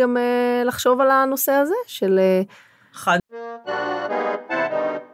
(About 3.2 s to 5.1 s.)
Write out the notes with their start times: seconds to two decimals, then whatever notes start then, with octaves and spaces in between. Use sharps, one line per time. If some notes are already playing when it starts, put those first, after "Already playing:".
3.32 A#3
3.66 A#2 F3 G3 D4 F#4 F#6
4.09 G3 G#3 A#3 B3 D#4 G#4
4.50 E2 C3 E4 C5 F#5 A5
4.69 B2 D3 D#3 G3 D#4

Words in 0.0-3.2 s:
גם לחשוב על הנושא הזה של חד